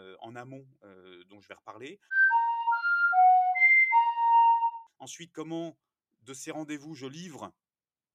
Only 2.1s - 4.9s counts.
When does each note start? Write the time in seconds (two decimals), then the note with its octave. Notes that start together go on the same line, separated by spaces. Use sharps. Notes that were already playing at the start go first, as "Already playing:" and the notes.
2.11 G6
2.30 A#5
2.71 F6
3.13 F#5
3.55 C7
3.92 A#5